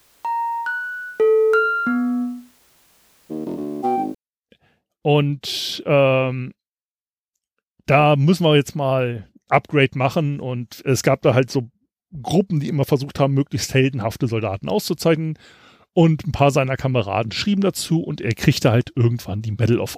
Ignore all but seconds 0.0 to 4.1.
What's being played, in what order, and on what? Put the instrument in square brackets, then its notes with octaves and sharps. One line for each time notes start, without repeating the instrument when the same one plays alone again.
[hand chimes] A#5
F#6
A4
F6
B3
[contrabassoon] D#2
F1
D2
[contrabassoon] B2 [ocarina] G5
[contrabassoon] G#1